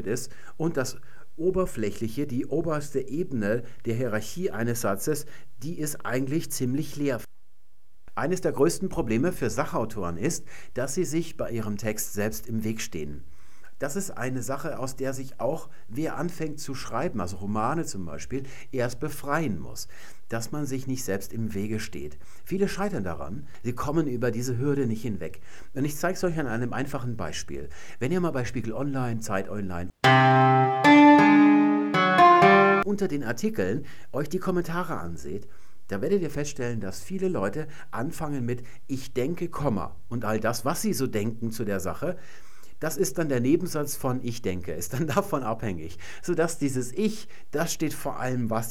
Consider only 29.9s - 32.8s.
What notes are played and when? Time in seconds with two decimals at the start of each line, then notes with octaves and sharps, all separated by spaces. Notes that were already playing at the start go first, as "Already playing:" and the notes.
30.04 C3
30.84 D4
31.18 G#3
31.94 F#3
32.18 F4
32.42 G3